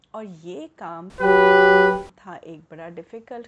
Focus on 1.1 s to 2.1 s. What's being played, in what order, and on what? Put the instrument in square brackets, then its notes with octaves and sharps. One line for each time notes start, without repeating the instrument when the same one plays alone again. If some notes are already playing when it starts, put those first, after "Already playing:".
[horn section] F#3 G4 B4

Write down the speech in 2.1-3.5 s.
था एक बड़ा डिफ़िकल्ट